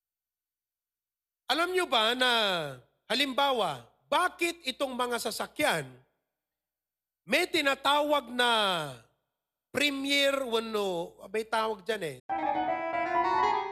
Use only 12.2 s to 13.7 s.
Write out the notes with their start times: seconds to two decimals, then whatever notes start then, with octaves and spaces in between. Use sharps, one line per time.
12.29 E4 G5
12.38 D#4
12.43 D4 G#5
12.52 D#4 F#5
12.68 E4 E5
12.93 E4 F5
13.04 F4 F#5
13.15 B5
13.23 F#4 A#5
13.33 A5
13.38 B5
13.42 G#4 A#5
13.53 G4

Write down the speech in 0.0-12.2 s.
alam nyo ba na, halimbawa, bakit itong mga sasakyan may tinatawag na premier wano, may tawag dyan eh.